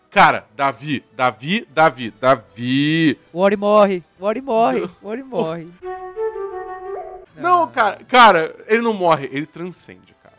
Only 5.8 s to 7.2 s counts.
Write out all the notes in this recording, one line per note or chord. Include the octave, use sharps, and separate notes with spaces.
F#4
A4
G4
F#4
F#4
G4
F#5
E5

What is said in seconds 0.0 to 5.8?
Cara, Davi, Davi, Davi, Davi. O Ori morre, o Ori morre, o Ori morre.